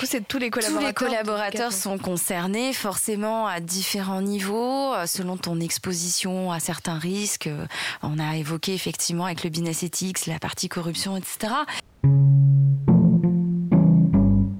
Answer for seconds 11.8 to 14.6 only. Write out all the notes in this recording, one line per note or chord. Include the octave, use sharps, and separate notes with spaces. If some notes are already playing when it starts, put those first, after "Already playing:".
C#3
B2 E3 F3 A3
F3
C#3 E3 G3 C#4
G1 G3 C#4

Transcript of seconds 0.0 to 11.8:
coup, c'est tous les Tous collaborateurs. les collaborateurs sont concernés, forcément à différents niveaux, euh, selon ton exposition à certains risques. Euh, On a évoqué effectivement avec le business ethics, la partie corruption, etc.